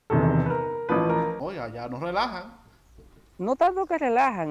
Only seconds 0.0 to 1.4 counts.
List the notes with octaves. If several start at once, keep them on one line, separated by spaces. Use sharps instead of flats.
E1 E2 C3 D#3 A4
B4
A#4
A1 A2 F3 B4
A#4